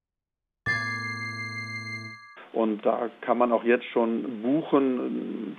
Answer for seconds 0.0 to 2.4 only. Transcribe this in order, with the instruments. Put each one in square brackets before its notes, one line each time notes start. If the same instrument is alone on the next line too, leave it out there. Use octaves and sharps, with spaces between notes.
[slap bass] A2 B3 [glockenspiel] D6 G#6 [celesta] A6 [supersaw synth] C7